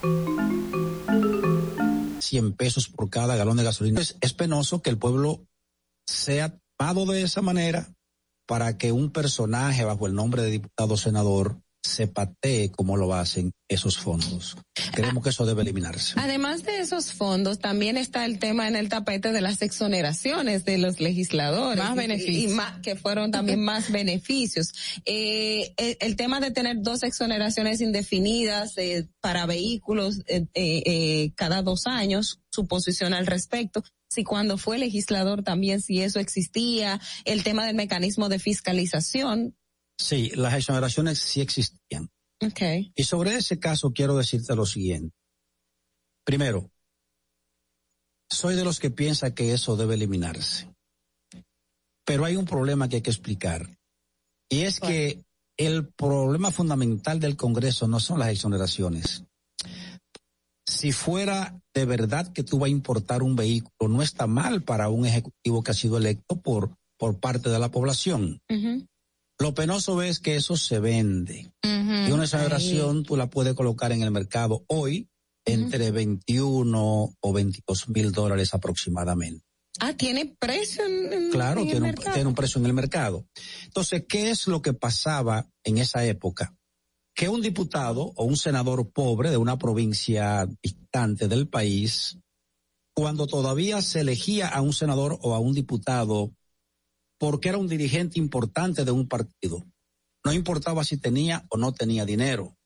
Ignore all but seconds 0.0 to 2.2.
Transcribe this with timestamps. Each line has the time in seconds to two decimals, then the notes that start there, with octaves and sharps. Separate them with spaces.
0.03 E3 F#4
0.27 D#4
0.38 G#3 C4
0.50 F4
0.73 E3 F#4
1.08 G#3 C4 A4
1.23 G#4
1.33 G4
1.44 E3 F#4
1.78 A3 D4